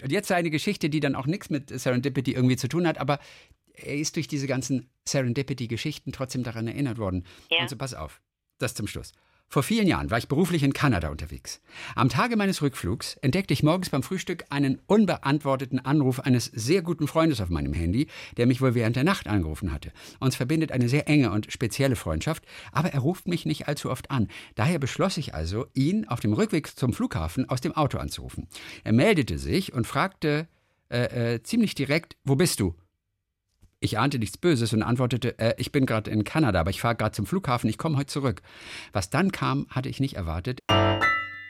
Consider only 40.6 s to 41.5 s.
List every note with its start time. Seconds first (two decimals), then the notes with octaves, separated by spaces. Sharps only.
40.69 G1 E4 D6 F7
41.01 E6 A6 B6